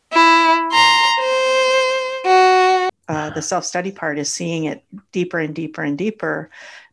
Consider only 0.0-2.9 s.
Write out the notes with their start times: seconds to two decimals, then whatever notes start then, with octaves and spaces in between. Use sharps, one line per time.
0.13 E4
0.72 A#5 C6
1.19 C5
2.26 F#4